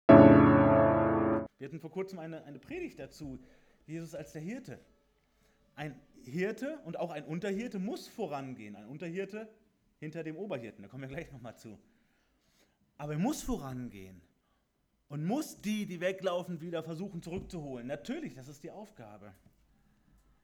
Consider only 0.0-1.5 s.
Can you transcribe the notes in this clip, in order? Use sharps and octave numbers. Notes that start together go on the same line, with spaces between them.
F2 A2 C#3 D4 C#5 E5